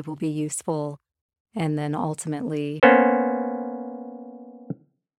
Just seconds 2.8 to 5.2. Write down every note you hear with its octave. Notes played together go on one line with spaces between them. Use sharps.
A#3 B3 C#4 C5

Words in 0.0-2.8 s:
will be useful. And then ultimately